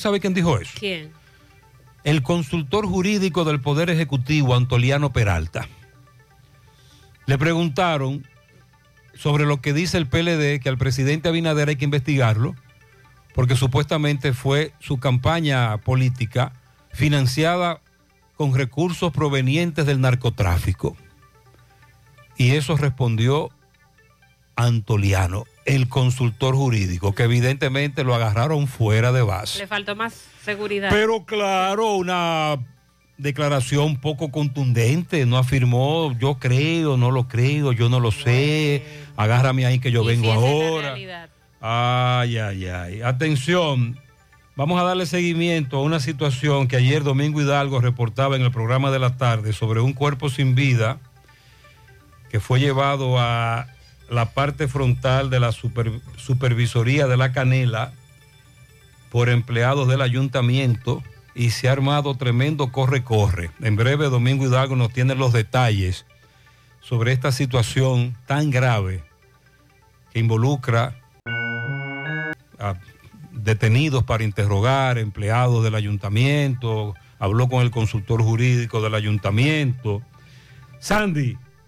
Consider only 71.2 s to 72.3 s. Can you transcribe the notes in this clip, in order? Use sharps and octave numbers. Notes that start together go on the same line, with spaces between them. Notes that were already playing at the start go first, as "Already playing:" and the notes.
A#2 F#6 C#7 F7
C#3
D#3 G#6 C#7 F7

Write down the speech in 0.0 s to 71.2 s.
sabe quién dijo eso? ¿Quién? El consultor jurídico del Poder Ejecutivo, Antoliano Peralta. Le preguntaron sobre lo que dice el PLD, que al presidente Abinader hay que investigarlo, porque supuestamente fue su campaña política financiada con recursos provenientes del narcotráfico. Y eso respondió Antoliano, el consultor jurídico, que evidentemente lo agarraron fuera de base. Le faltó más seguridad. Pero claro, una declaración poco contundente, no afirmó yo creo, no lo creo, yo no lo sé, agárrame ahí que yo vengo ahora. Ay, ay, ay. Atención, vamos a darle seguimiento a una situación que ayer Domingo Hidalgo reportaba en el programa de la tarde sobre un cuerpo sin vida que fue llevado a la parte frontal de la super- supervisoría de la Canela por empleados del ayuntamiento y se ha armado tremendo corre-corre. En breve, Domingo Hidalgo nos tiene los detalles sobre esta situación tan grave que involucra